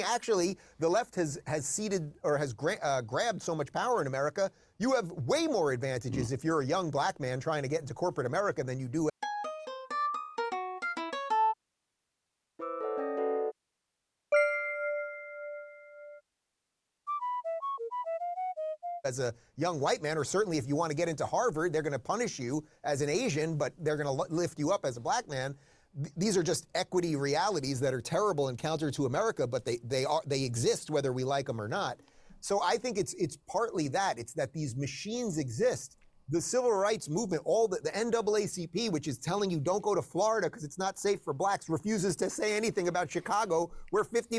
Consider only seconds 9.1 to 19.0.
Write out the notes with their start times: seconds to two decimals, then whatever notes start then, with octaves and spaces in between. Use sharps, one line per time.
9.23 G#5
9.44 D#5
9.67 C5
9.90 D5
10.14 D#6
10.38 A#4
10.52 F#4
10.82 F5
10.97 E4
11.13 C#5
11.30 A4
12.59 E4 B4 C5 D6 E6
12.81 A4 C#5 D#5 F#5
12.97 C#4 D5 G5 D#6 A#6
13.17 F#4 A4 B4 D5 D#5 F#5
14.32 D5 F6 C7
17.07 D6
17.21 B5
17.44 E5
17.61 C#6
17.79 A#4
17.91 B5
18.05 E5
18.20 F5
18.36 F#5
18.56 D#5
18.83 F5